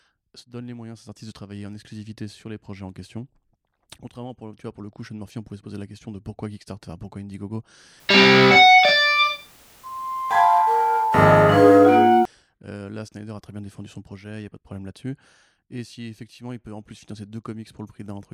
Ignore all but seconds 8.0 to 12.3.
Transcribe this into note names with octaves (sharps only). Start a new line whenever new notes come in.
G3 C4
F#5
D5
C6
F5 G5 A5 B5 G#6
A#4
G#1 F2 A#2 G#4 D#5
G#2 D4 B4 F5
A#3 F4 F#5